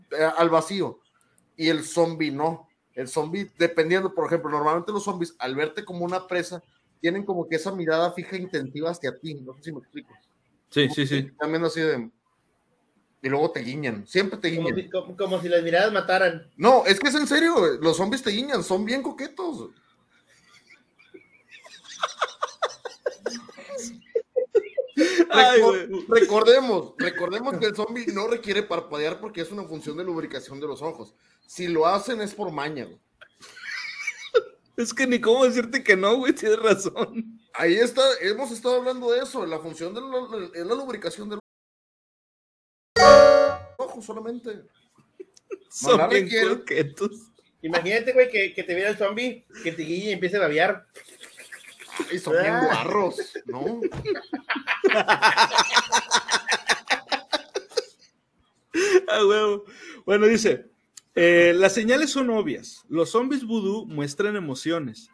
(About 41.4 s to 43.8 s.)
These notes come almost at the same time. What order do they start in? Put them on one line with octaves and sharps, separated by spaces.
A#4 F#5 C#5 D4 C#4